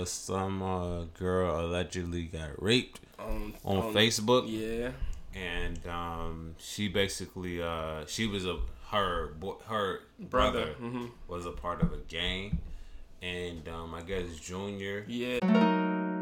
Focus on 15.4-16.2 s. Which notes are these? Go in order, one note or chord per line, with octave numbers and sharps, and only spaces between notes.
F#3
A3
A#4
D#4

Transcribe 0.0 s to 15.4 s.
Some uh, girl allegedly got raped on on Facebook, Yeah, and um, she basically uh, she was a her her Brother, brother, mhm. was a part of a gang, and um, I guess Junior Yeah.